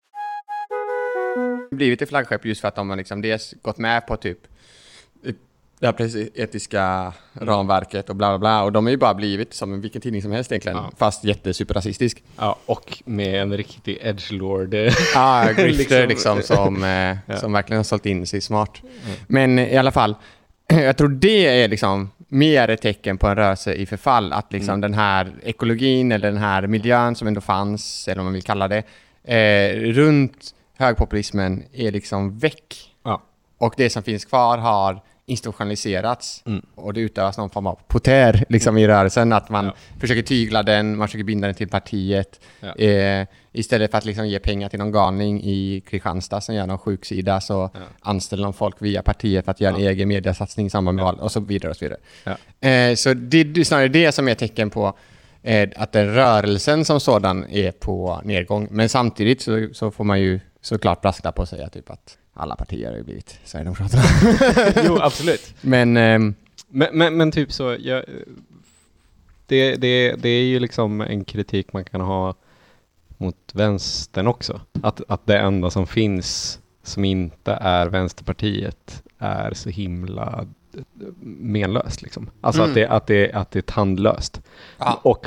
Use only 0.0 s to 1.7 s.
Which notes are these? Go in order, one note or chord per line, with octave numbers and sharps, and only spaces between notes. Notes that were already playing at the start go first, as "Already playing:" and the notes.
G#5
G#5
G#4 B4
B4
F#4
B3